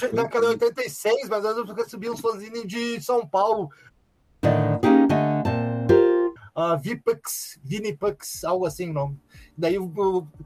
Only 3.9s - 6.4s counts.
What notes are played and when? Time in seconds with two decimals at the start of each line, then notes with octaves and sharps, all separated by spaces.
4.43 A2 D3 D#3 A3 D5 D#5
4.83 A#3 C#4 D#4 G4 G#4
5.09 D3 A3 D#5 G#5
5.45 A#2 C4 A5
5.89 F4 G4 A#4 C5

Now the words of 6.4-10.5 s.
uh, Vipax, Vinipax, algo assim o nome. Daí, eu,